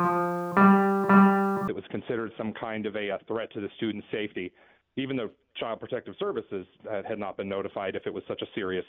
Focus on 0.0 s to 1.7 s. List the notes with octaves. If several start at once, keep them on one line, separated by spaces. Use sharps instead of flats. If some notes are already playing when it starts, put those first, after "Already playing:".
Already playing: F3
G3
G3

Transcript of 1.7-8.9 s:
It was considered some kind of a, a threat to the student's safety, even though Child Protective Services had not been notified if it was such a serious